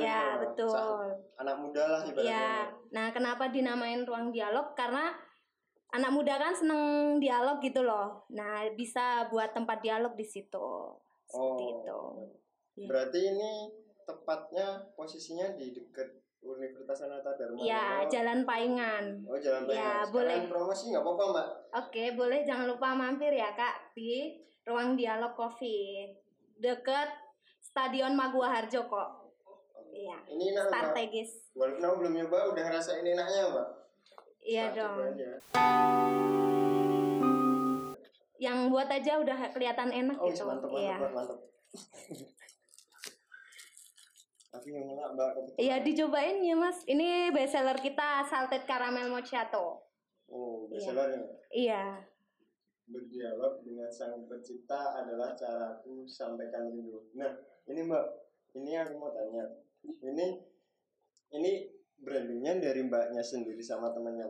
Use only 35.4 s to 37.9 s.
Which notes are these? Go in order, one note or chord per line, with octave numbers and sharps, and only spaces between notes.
D3 B3 F#4 G4 A5 D#6
C4 D#6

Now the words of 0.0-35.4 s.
ya betul. anak muda lah ibaratnya. ya nah kenapa dinamain ruang dialog? Karena anak muda kan seneng dialog gitu loh. Nah bisa buat tempat dialog di situ. Seperti Oh. itu. Iya. Berarti ini tepatnya posisinya di dekat Universitas Sanata Dharma. ya Oh. jalan paingan Oh jalan Ya, Sekarang boleh. promosi nggak apa-apa mbak. Oke, boleh jangan lupa mampir ya Kak di Ruang Dialog Coffee deket Stadion Magua Harjo kok. Iya. Ini enak mbak. Strategis. Walaupun aku belum nyoba, udah ngerasain enaknya mbak. Iya Tak dong.